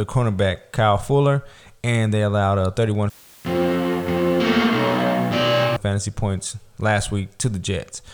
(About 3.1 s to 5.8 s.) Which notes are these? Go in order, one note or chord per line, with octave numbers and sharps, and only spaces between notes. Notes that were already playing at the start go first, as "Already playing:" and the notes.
F2
F2
A3 A#3
B1
B2 D5